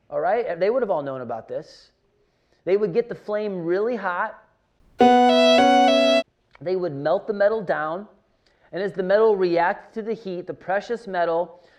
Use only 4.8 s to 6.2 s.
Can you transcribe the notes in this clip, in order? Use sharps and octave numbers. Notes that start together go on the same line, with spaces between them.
B3 F#5
E5
C#4 F#5
E5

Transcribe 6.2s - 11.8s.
they would melt the metal down, and as the metal reacted to the heat, the precious metal